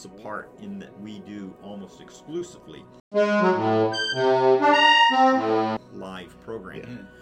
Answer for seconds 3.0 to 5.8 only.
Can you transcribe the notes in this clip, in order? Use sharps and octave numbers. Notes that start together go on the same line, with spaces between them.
G#3
F#3
A2
G6
C3
D4
A#5
C4
A2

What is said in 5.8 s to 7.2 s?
live programming.